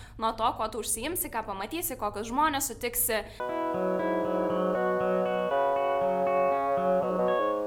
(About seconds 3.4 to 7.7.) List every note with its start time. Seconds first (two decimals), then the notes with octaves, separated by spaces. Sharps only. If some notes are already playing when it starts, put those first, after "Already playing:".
Already playing: B2 B4
3.49 E4
3.74 F#3
3.99 G#2 E4
4.25 F#3
4.50 F#3
4.75 B2 F#4
5.01 F#3
5.26 F#4
5.51 C#3 B4
5.76 F#4
6.01 F#3
6.27 F#4
6.52 C#4
6.77 F#3
7.02 B2 F#3
7.11 G#2
7.18 B2
7.28 C#5
7.40 G#2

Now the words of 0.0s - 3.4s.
nuo to, ko tu užsiimsi, ką pamatysi, kokius žmonės sutiksi